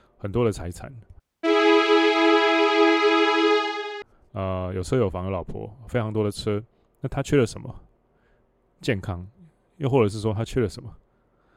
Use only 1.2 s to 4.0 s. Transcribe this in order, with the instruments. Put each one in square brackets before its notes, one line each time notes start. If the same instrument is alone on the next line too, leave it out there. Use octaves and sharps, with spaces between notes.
[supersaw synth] E4 [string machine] G#4